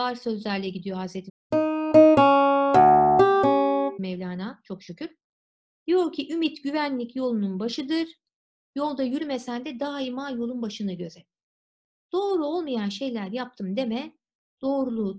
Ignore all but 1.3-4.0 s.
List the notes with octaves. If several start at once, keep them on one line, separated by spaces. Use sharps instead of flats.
D#4
D#4
C#4
D2
G4
C#4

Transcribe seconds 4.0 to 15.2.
Mevlana çok şükür. Diyor ki ümit güvenlik yolunun başıdır. Yolda yürümesen de daima yolun başını gözet. Doğru olmayan şeyler yaptım deme, doğruluğu